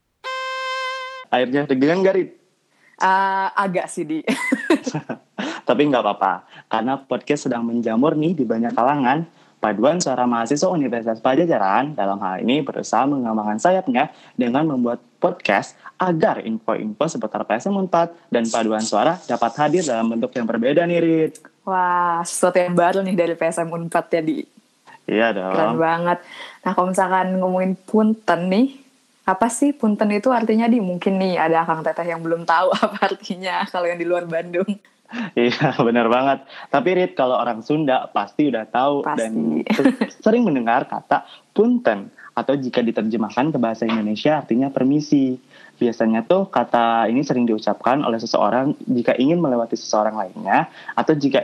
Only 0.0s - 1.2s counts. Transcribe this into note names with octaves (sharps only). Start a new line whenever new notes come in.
C5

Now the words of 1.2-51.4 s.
Akhirnya deg-degan gak, Rit? Uh, agak sih, Di. Tapi nggak apa-apa, karena podcast sedang menjamur nih di banyak kalangan. Paduan suara mahasiswa Universitas Pajajaran dalam hal ini berusaha mengembangkan sayapnya dengan membuat podcast agar info-info seputar PSM 4 dan paduan suara dapat hadir dalam bentuk yang berbeda nih, Rit. Wah, sesuatu yang baru nih dari PSM Unpad ya, Iya Keren dong. banget. Nah, kalau misalkan ngomongin punten nih, apa sih punten itu artinya di mungkin nih ada Kang Teteh yang belum tahu apa artinya kalau yang di luar Bandung. Iya, benar banget. Tapi Rit, kalau orang Sunda pasti udah tahu Pasti. dan sering mendengar kata punten atau jika diterjemahkan ke bahasa Indonesia artinya permisi. Biasanya tuh kata ini sering diucapkan oleh seseorang jika ingin melewati seseorang lainnya atau jika